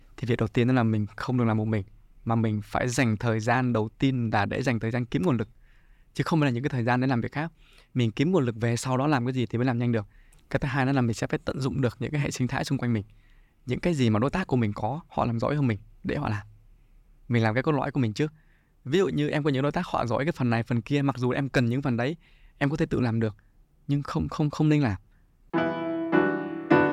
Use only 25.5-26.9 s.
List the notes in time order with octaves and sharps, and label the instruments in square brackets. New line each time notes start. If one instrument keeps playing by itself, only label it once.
[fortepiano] E3 B3 E4
E3 D4 F#4
D3 B3 D4 F#4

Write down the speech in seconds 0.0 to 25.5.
Thì việc đầu tiên đó là mình không được làm một mình mà mình phải dành thời gian đầu tiên là để dành thời gian kiếm nguồn lực chứ không phải là những cái thời gian để làm việc khác. Mình kiếm nguồn lực về sau đó làm cái gì thì mới làm nhanh được. Cái thứ hai đó là mình sẽ phải tận dụng được những cái hệ sinh thái xung quanh mình. Những cái gì mà đối tác của mình có, họ làm giỏi hơn mình để họ làm. Mình làm cái cốt lõi của mình trước ví dụ như em có những đối tác họ giỏi cái phần này, phần kia, mặc dù em cần những phần đấy, em có thể tự làm được, nhưng không không không nên làm.